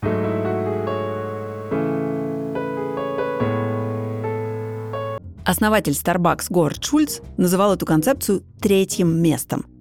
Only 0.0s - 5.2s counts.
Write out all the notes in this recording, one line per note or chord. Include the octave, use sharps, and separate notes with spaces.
G#2 F#3 A3 D#4
E4
F#4
G#4
C#5
C#3 E3 A3
B4
G#4
C#5
B4
A2 G#3 B3 C#5
A4
C#5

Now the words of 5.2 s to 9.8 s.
Основатель Starbucks Говард Шульц называл эту концепцию «третьим местом».